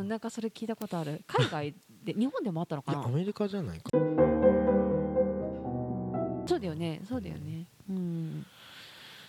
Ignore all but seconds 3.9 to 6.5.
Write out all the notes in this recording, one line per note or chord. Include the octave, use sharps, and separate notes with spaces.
D#3 B4
D#2 C5
G3 C5
G3 B4
D#2 B4
G3 C5
C2 D#5
B2
F#3
C2 E5